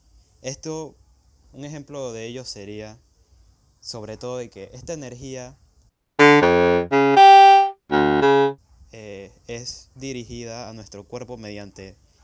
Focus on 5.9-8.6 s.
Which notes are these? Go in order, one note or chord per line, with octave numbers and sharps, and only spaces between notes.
D3
F2
C#3
G4
D2
C#3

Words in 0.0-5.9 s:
Esto, un ejemplo de ello sería sobre todo de que esta energía